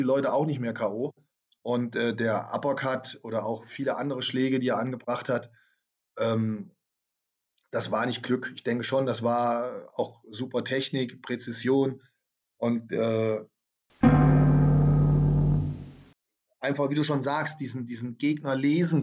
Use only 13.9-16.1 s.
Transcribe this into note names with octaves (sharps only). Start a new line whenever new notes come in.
F#1 D3 B3 C4